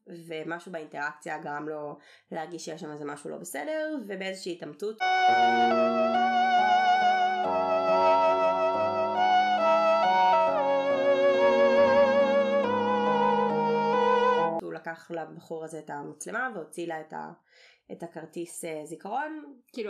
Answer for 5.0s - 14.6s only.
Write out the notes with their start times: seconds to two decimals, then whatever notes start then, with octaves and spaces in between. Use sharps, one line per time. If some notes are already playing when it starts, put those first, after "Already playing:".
Already playing: F#4 F#5
5.28 A#2
5.71 F#4 E5
6.14 F#4 F#5
6.58 G#3
7.01 G#3
7.44 F#2 E5
7.87 F#3
8.30 F#3
8.74 G#2
9.17 G#3 F#5
9.60 D#4 E5
10.03 F#3 F#5
10.33 E5
10.47 C#3
10.61 C#5
10.90 B2
11.34 A#3
11.77 G#2
12.20 C#4
12.63 G#2 B4
13.06 D#3
13.49 D#3 A#4
13.93 D#3 B4
14.37 E3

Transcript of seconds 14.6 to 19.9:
הוא לקח לבחור הזה את המצלמה והוציא לה את, ה, את הכרטיס אה, זיכרון. כאילו